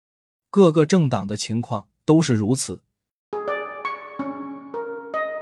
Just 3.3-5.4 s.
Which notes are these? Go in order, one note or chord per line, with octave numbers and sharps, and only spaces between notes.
G#4
D5
C#6
C#4
A#4
D#5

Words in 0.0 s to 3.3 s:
各个政党的情况都是如此。